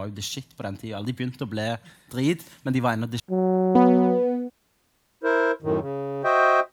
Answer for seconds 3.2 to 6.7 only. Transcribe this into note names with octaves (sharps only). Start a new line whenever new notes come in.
F#3
B3
E4 A#4 C5
F#2 A2 D#3
C#3
F#4 C5 D#5 E5 G5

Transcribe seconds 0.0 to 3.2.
var jo the shit på den tida. De begynte å bli drit, men de var ennå the